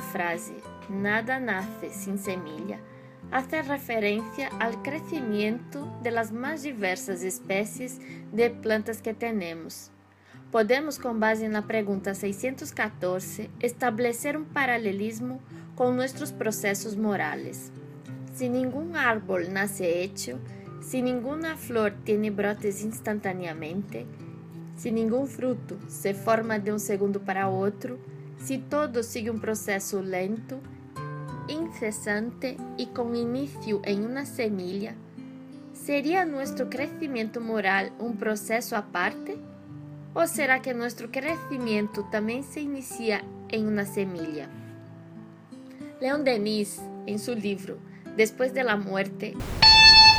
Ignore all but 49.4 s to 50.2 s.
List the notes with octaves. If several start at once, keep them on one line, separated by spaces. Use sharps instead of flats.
A5